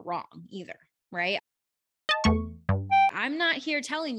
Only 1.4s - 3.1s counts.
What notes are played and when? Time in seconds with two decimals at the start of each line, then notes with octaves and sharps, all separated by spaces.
2.09 D#5 A5
2.24 E2 A3 C#6
2.69 G2
2.91 G5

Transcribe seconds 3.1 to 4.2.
I'm not here telling